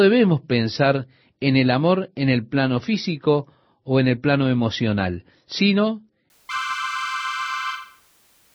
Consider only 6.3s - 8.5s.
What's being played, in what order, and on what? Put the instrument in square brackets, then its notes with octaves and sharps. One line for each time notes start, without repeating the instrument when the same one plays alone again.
[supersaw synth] C6 D6 E6 F#6 G6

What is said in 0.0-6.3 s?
debemos pensar en el amor en el plano físico o en el plano emocional, sino